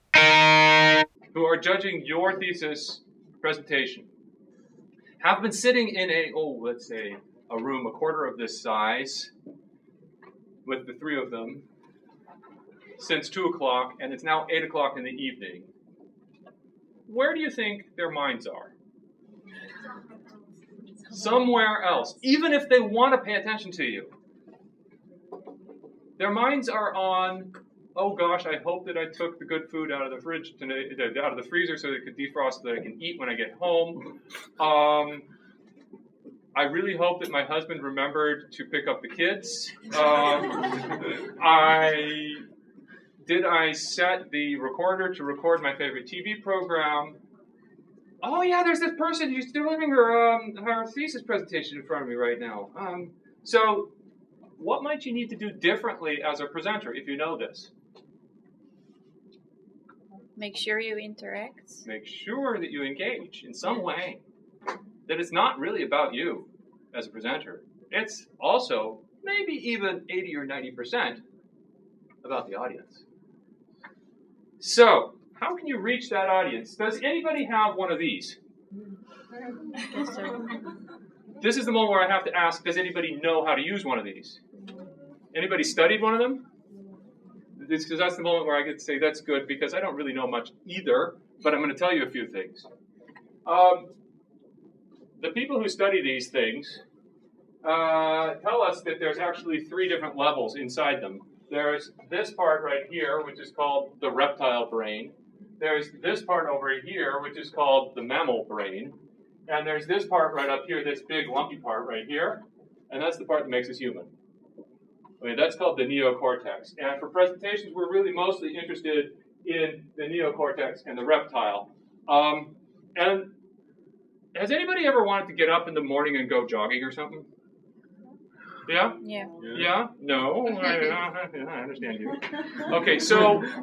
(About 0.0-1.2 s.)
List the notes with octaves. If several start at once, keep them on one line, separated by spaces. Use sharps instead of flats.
D#4 A#4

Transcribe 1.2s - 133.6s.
who are judging your thesis presentation have been sitting in a, oh, let's say, a room a quarter of this size with the three of them since 2 o'clock, and it's now 8 o'clock in the evening, where do you think their minds are? Somewhere else, even if they want to pay attention to you. Their minds are on, oh gosh, I hope that I took the good food out of the fridge today, out of the freezer so that it could defrost so that I can eat when I get home. Um, I really hope that my husband remembered to pick up the kids. Um, I did I set the recorder to record my favorite TV program? Oh yeah, there's this person who's delivering her um, her thesis presentation in front of me right now. Um, so, what might you need to do differently as a presenter if you know this? Make sure you interact. Make sure that you engage in some way. That it's not really about you as a presenter. It's also maybe even 80 or 90 percent about the audience. So, how can you reach that audience? Does anybody have one of these? This is the moment where I have to ask, does anybody know how to use one of these? Anybody studied one of them? Because that's the moment where I get to say that's good because I don't really know much either, but I'm going to tell you a few things. Um, the people who study these things uh, tell us that there's actually three different levels inside them. There's this part right here, which is called the reptile brain. There's this part over here, which is called the mammal brain. And there's this part right up here, this big lumpy part right here. And that's the part that makes us human. I mean, that's called the neocortex. And for presentations, we're really mostly interested in the neocortex and the reptile. Um, and has anybody ever wanted to get up in the morning and go jogging or something? Yeah? Yeah. Yeah? No? I, I understand you. Okay, so